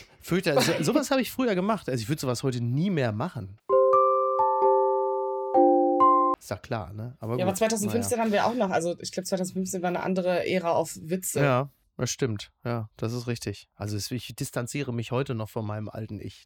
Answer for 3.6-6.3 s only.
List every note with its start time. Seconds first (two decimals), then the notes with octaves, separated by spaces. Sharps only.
3.69 G4 C5 C6
3.93 D6
4.39 A5
4.62 G4 C5 A5
5.54 D4 F4 C5 G5
6.00 C6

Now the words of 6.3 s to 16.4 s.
Ist ja klar, ne? Aber ja, gut, aber 2015 naja. haben wir auch noch, also ich glaube 2015 war eine andere Ära auf Witze. Ja, das stimmt. Ja, das ist richtig. Also ich distanziere mich heute noch von meinem alten Ich.